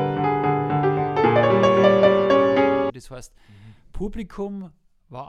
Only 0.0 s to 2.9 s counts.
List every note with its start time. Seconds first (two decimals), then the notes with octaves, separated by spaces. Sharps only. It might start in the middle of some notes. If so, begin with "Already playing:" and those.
Already playing: D3 G3 A#4 B4
0.17 D3
0.24 G#4
0.44 D3 G#4
0.70 D3
0.83 G4
0.97 D3
1.16 A4
1.24 A#2 G#4
1.36 D5
1.43 C#5
1.50 G3
1.63 C#5
1.77 G3
1.84 D5
2.03 G3 D5
2.30 C#4 C#5
2.56 C#4 G#4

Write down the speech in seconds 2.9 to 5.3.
das heißt, Publikum war